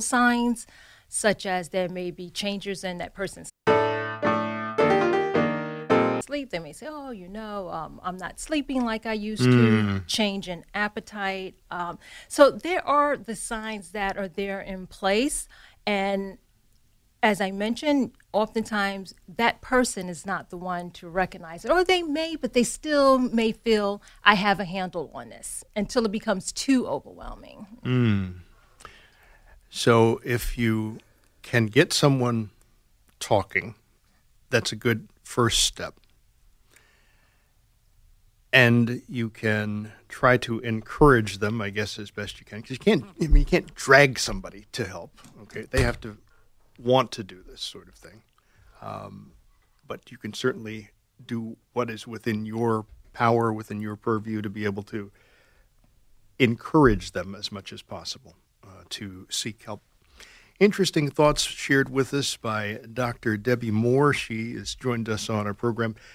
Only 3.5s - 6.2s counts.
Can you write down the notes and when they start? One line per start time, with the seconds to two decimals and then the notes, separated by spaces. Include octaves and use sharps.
3.67 A2 A3 D4 A4
4.22 A2 A3 D4
4.78 D#3 A#3 D4 A4
4.90 G4
5.01 F4
5.13 G4
5.34 D#3 A#3 D4
5.90 A#2 G3 C4 D#4 A4